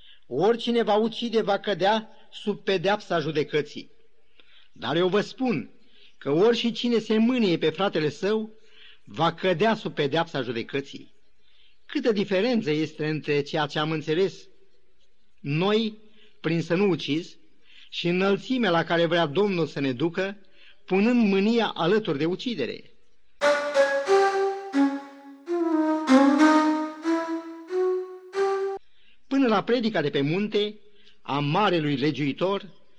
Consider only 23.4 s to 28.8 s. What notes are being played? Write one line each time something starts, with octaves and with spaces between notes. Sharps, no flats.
D5
C#5
G4
C#4
F4
E4
D#4
C4
C#4
D4
D#4
E4
F#4
G4